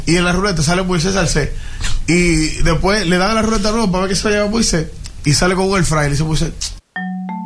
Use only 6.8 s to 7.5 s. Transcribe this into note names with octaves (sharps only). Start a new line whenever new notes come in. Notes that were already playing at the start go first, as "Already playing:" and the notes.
F#3
A3